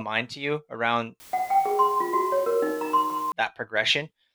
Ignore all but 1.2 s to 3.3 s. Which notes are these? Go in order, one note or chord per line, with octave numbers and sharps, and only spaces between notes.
F#5
G5
G#4
C6
F4
F#4
C#5
A#4
D#4
A#5
C6
C6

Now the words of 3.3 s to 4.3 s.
that progression?